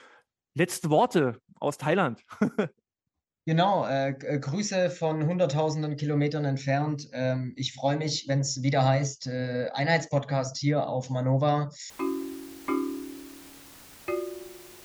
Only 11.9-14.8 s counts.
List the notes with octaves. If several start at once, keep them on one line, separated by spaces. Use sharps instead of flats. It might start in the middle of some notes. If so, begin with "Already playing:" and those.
C#4 E4 F#4
C#4 D#4 F4 G4
F4 F#4 D5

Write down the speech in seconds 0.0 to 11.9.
letzte Worte aus Thailand. Genau, äh, äh, Grüße von hunderttausenden Kilometern entfernt. Ähm, ich freue mich, wenn es wieder heißt, äh, Einheitspodcast hier auf Manova